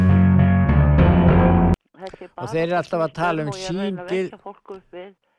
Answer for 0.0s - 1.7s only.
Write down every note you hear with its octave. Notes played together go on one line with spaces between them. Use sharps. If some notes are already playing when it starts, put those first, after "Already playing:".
Already playing: F#2 F#3
C#3
C#3
D2
F#1 F2 F3
F#1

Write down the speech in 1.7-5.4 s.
Og þeir eru alltaf að tala um síngil- vekja fólk upp við